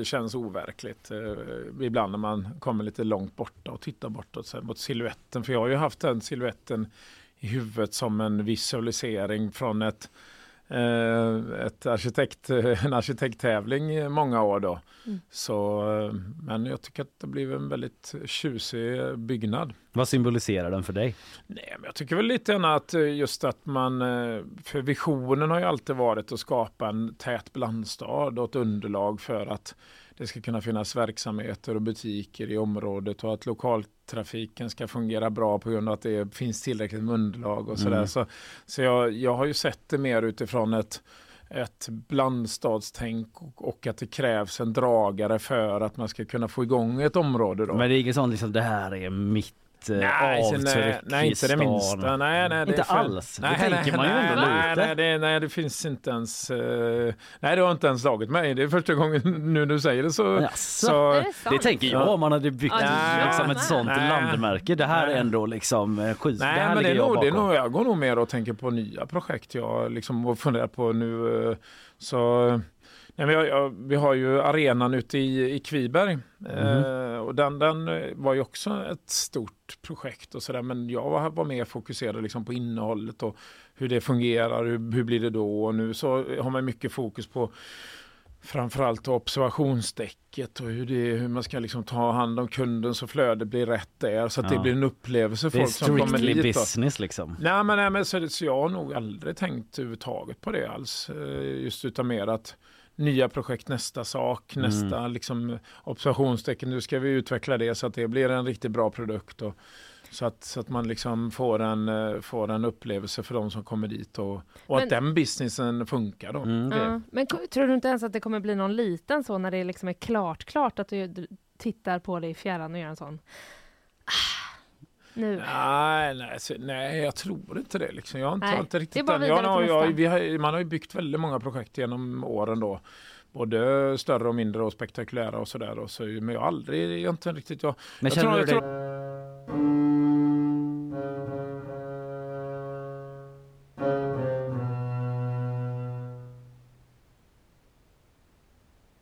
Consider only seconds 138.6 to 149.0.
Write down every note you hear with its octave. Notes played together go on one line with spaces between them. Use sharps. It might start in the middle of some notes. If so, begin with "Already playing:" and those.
Already playing: C#3
D3
C#3
C#3
C#3
C#3
C3
B2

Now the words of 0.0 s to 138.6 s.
känns overkligt uh, ibland när man kommer lite långt borta och tittar bortåt så här, mot siluetten. För jag har ju haft den siluetten i huvudet som en visualisering från ett eh, ett arkitekt, en arkitekttävling i många år då. Mm. Så, eh, men jag tycker att det blev en väldigt tjusig byggnad. Vad symboliserar den för dig? Nej, men jag tycker väl lite grann att eh, just att man, eh, för visionen har ju alltid varit att skapa en tät blandstad och ett underlag för att det ska kunna finnas verksamheter och butiker i området och att lokaltrafiken ska fungera bra på grund av att det finns tillräckligt med underlag och sådär. Mm. Så, så jag, jag har ju sett det mer utifrån ett ett blandstadstänk och, och att det krävs en dragare för att man ska kunna få igång ett område. Då. Men det är inget sånt liksom det här är mitt eh, Nej, avtryck nej, nej, inte det minsta. Nej, nej, det Inte alls. Nej, det nej, tänker man ju nej, ändå nej, lite. Nej, det, nej, det finns inte ens... eh, nej, det har inte ens slagit mig. Det är första gången nu du säger det så... Jaså? så Är det? Det tänker jag om man hade byggt Ja, liksom ett sånt Nej. landmärke. Det här är Nej. ändå liksom eh, skit. Nej, det här men det är, nog, det är nog, jag går nog mer och tänker på nya projekt jag liksom och funderar på nu. Så, men jag, jag, vi har ju arenan ute i, i Kviberg. Eh, och den, den eh, var ju också ett stort projekt och sådär. Men jag var, var mer fokuserad liksom på innehållet och hur det fungerar. Hur, hur blir det då? Och nu så har man mycket fokus på framförallt observationsdäcket och hur, det, hur man ska liksom ta hand om kunden så flödet blir rätt där. Så att Ja. det blir en upplevelse för Det är folk som kommer dit. Då. business liksom. Nej men, nej, men så, så jag har nog aldrig tänkt överhuvudtaget på det alls. Eh, Just utan mer att nya projekt, nästa sak, Mm. nästa liksom, observationstecken. Nu ska vi utveckla det så att det blir en riktigt bra produkt. Och, så, att, så att man liksom får en, eh, får en upplevelse för de som kommer dit och, och Men- att den businessen funkar då. Mm. Ja. Men tror du inte ens att det kommer bli någon liten så när det liksom är klart, klart att du tittar på det i fjärran och gör en sån nu. Nej, nej, nej, jag tror inte det. Liksom. Jag har inte, Nej, inte det är riktigt bara den. Jag, jag, vi har, man har ju byggt väldigt många projekt genom åren då. Både större och mindre och spektakulära och sådär. Så, men jag har aldrig, inte riktigt... Jag, jag, tror, jag, tror dig,